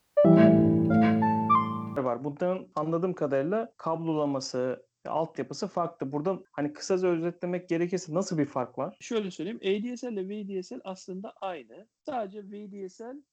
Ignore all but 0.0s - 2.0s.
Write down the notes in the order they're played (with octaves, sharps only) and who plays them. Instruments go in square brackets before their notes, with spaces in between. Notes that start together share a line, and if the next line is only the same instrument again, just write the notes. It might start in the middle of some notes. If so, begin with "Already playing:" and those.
[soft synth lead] D5
[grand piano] E3 G3 [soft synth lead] E5
[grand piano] A2
A2
G2
[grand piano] A2 [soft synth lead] F5
[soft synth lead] A5
D6
C6